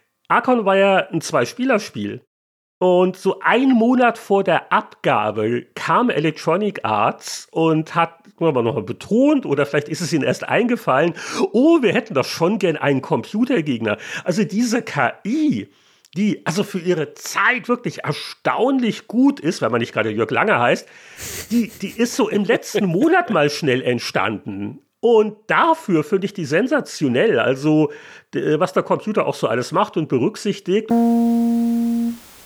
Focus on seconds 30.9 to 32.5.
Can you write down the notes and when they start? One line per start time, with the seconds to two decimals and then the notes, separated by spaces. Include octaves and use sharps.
30.91 A#3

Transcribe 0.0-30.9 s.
Archon war ja ein Zwei-Spieler-Spiel. Und so ein Monat vor der Abgabe kam Electronic Arts und hat mal noch mal betont oder vielleicht ist es ihnen erst eingefallen, oh, wir hätten doch schon gern einen Computergegner. Also diese KI, die also für ihre Zeit wirklich erstaunlich gut ist, wenn man nicht gerade Jörg Lange heißt, die, die ist so im letzten Monat mal schnell entstanden. Und dafür finde ich die sensationell. Also, was der Computer auch so alles macht und berücksichtigt.